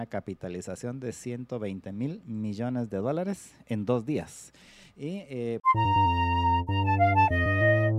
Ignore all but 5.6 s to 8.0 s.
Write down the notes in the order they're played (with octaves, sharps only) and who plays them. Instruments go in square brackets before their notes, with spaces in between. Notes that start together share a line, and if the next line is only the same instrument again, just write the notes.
[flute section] C6
[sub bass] A2 [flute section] A#5
[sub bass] G2
G2
F2
[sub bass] G2 [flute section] A#5
[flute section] A5
F5
A5
[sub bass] F2 [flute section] D#5
[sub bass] G2
A2